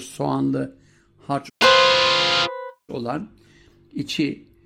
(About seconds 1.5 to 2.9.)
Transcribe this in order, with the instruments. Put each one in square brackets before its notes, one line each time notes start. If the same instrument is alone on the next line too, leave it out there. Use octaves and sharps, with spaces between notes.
[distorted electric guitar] F4 G#4 [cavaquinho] B4 C5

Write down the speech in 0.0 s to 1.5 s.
soğanlı harç